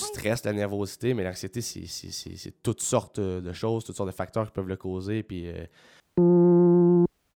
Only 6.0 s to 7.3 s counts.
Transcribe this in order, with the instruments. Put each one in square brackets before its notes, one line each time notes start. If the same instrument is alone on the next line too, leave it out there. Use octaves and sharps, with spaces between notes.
[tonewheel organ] F3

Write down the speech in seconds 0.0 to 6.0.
stress, de la nervosité, mais l'anxiété, c'est- c'est c'est- c'est toutes sortes de choses, toutes sortes de facteurs qui peuvent le causer, puis euh,